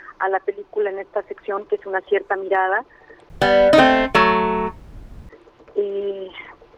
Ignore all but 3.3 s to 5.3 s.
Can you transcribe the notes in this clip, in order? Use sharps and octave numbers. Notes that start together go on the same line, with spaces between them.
G3 B3
D#4
A3 C4
F#3 A3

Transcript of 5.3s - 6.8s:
eh,